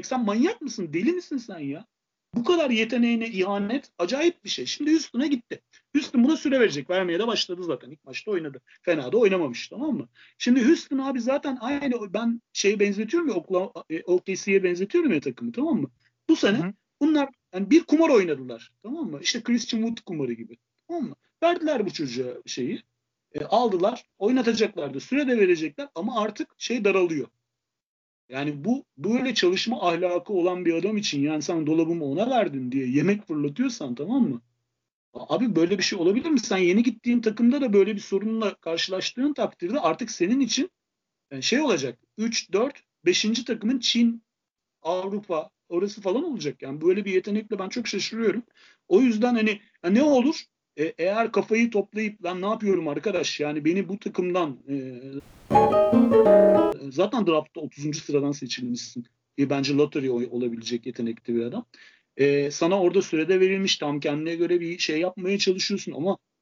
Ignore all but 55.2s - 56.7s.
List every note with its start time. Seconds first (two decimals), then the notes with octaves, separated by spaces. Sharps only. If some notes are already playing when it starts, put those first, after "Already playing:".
55.50 D2 A2 F#3 A4 G#5
55.70 G4 D#5
55.92 A#3 C4 C5
56.11 A4 A#4 C#5
56.25 G3 D#4 F4 G#4
56.54 E4 G#4